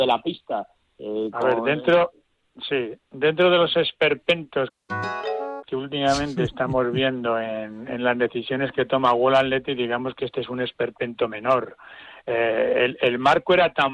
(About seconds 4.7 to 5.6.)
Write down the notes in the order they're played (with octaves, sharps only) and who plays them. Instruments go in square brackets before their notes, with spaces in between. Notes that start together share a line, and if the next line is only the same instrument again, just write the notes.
[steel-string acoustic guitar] G#2 [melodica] F#4 B4
[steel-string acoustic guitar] G#4 D#5 E5
[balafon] A4 C#5 F#5
[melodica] C#4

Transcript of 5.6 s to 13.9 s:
que últimamente estamos viendo en, las decisiones que toma Wall digamos que este es un esperpento menor. Eh, el, marco era tan